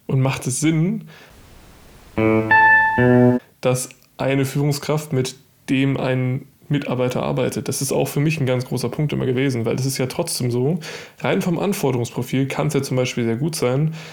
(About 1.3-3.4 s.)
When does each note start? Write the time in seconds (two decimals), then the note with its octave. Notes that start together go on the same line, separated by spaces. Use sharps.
2.18 A2
2.51 A5
2.98 B2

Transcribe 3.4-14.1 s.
dass eine Führungskraft mit dem ein Mitarbeiter arbeitet. Das ist auch für mich ein ganz großer Punkt immer gewesen, weil das ist ja trotzdem so, rein vom Anforderungsprofil kann es ja zum Beispiel sehr gut sein,